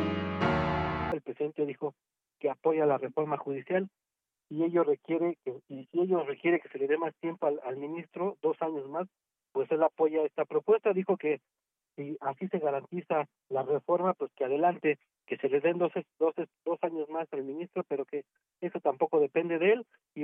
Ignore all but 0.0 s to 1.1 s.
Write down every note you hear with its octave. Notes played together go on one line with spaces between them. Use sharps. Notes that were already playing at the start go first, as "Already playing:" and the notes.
Already playing: F#2 E3 G#3 D#4
E1 D#2 D#3 F#3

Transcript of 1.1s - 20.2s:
el presidente dijo que apoya la reforma judicial y ello requiere que, y si ello requiere que se le dé más tiempo al, ministro, dos años más, pues él apoya esta propuesta, dijo que si así se garantiza la reforma, pues que adelante, que se le den dos, dos, dos años más al ministro, pero que eso tampoco depende de él, y